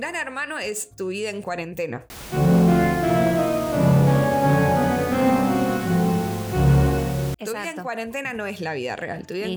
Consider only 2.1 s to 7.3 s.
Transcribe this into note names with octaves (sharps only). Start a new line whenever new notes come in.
D2 D3 F3 A3 C4 F#4
F4
C3 F3 A#3 E4
D#4
F2 C#3 F3 G#3 B3 D4
C#4
F2 D3 F#3 C#4
B3
B2 G3 A#3 C4 C#4
F#4
G#2 F3 A3 C4
C#2 C#3 F3 A#3 C#4 F#4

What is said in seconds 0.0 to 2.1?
Gran Hermano es tu vida en cuarentena.